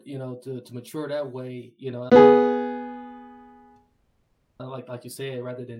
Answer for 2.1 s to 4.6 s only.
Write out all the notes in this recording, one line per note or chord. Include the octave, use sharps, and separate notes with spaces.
B3 G#4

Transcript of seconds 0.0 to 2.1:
you know, to, to mature that way, you know,